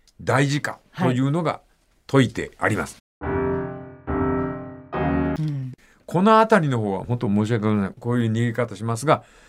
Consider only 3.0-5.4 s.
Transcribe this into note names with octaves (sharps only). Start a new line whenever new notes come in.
G1 F2 C3
G1 F2 C3
D#2 C#3 F#3 D#5